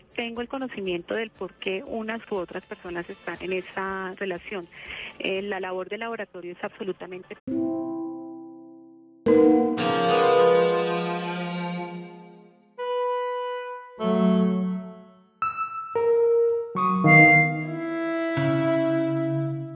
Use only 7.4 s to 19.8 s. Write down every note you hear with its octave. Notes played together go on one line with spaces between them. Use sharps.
C4 E4
A#3 B3 D#4 A#4
C#3 F3 A#3
G#3 B3
B4
F#3 A3
E6
A#4
F#3 C#6 D#6
D#3 B3 F5
E4
C#3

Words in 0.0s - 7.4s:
tengo el conocimiento del por qué unas u otras personas están en esa relación. Eh, la labor del laboratorio es absolutamente